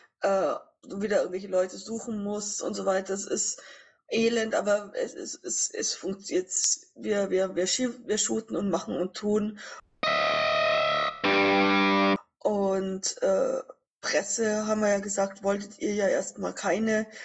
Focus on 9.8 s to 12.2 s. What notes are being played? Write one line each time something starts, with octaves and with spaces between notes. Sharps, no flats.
D#5 E5
G2 G3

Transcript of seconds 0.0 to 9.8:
äh, wieder irgendwelche Leute suchen musst und so weiter. Es ist elend, aber es, es, es, es funktioniert. Wir, wir, wir, wir shooten und machen und tun.